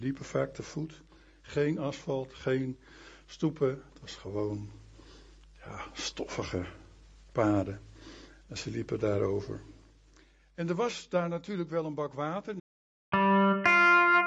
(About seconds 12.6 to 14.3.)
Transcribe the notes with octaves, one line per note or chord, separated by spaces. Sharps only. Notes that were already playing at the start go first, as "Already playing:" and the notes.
G3
F4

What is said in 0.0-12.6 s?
liepen vaak te voet. Geen asfalt, geen stoepen. Het was gewoon ja, stoffige paden. En ze liepen daarover. En er was daar natuurlijk wel een bak water. En